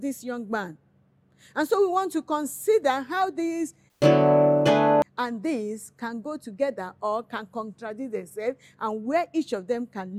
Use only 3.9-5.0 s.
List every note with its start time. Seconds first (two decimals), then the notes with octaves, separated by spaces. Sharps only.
4.02 D3 F#3 B3 E4
4.65 A3 D4 G#4 B4